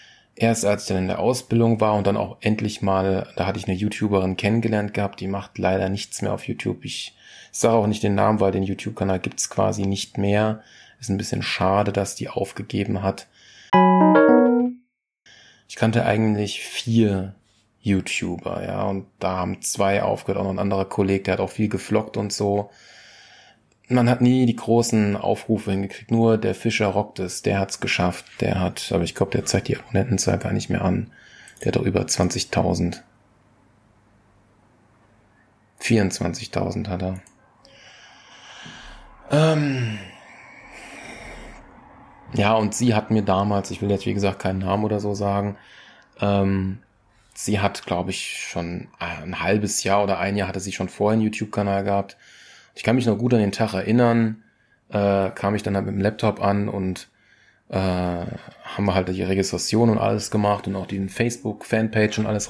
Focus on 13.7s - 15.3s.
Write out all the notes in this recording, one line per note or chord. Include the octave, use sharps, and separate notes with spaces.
F#3 G#5 B5
D#4
A#4 C#5
B3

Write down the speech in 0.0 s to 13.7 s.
Erst als ich dann in der Ausbildung war und dann auch endlich mal, da hatte ich eine YouTuberin kennengelernt gehabt, die macht leider nichts mehr auf YouTube. Ich sage auch nicht den Namen, weil den YouTube-Kanal gibt's quasi nicht mehr. Ist ein bisschen schade, dass die aufgegeben hat.